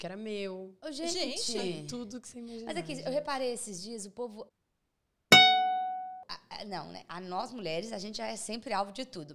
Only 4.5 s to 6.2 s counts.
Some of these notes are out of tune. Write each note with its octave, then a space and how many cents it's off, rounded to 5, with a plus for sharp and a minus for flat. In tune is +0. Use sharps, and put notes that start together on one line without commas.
F#5 +10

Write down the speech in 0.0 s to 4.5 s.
que era meu. Ô, gente. Gente. Tudo que você imagina. Mas aqui, eu reparei esses dias, o povo.